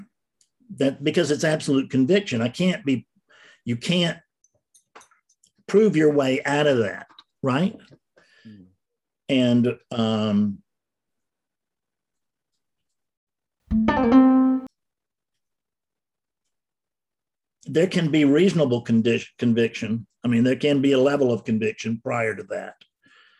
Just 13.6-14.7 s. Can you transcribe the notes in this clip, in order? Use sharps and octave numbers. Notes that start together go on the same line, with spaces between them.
A3
D4
C4
A#3
C4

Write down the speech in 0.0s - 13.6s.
that because it's absolute conviction, I can't be. You can't prove your way out of that, right? And um,